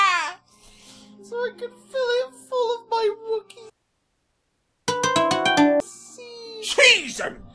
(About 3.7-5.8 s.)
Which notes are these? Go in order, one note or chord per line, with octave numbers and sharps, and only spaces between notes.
B4
C5
E4
F#4
G5
D4